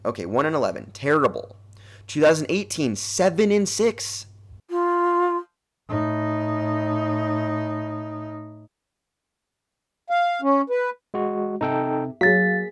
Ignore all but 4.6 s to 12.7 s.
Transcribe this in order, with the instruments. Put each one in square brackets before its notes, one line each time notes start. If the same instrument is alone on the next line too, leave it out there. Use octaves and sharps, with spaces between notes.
[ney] F4
[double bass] A2 D#4
[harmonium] F5
C#4
B4
[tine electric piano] G#3 F#4
[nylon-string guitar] C3 [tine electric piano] D#4 A4 G5
[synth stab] F#3 [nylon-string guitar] A#3 G#4 [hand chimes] F5 A6 [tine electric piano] B6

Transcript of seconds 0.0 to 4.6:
Okay, 1 in 11, terrible 2018, 7 and 6.